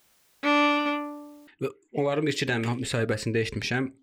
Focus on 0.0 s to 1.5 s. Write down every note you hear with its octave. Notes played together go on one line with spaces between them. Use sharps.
D4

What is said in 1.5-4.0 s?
onların bir iki dənə müsahibəsində eşitmişəm.